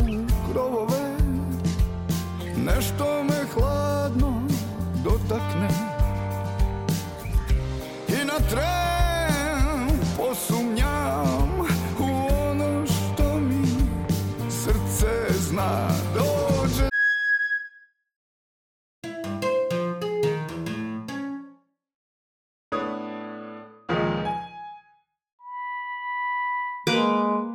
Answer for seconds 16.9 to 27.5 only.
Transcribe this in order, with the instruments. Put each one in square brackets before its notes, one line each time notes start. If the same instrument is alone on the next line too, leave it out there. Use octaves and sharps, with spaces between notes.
[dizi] G#6
[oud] E4
G2
C5
F3
G#4
D#3
E2
A2
C#4
[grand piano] A2 A3 B3 D4 C#5 D#6
C#2 A#2 D#3 F3 G#3
G#5
[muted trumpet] B5
[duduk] G#3 [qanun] A#3 B4 D6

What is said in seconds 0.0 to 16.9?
u krovove. Nešto me hladno dotakne I na tren posumnjam U ono što mi srce zna. Dođe